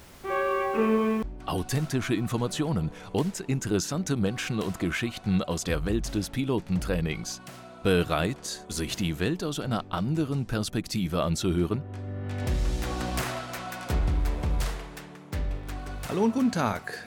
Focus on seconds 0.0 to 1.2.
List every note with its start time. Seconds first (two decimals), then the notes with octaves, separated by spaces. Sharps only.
0.25 G4 C#5
0.74 A3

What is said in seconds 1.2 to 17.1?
Authentische Informationen und interessante Menschen und Geschichten aus der Welt des Pilotentrainings. Bereit, sich die Welt aus einer anderen Perspektive anzuhören? Hallo und guten Tag.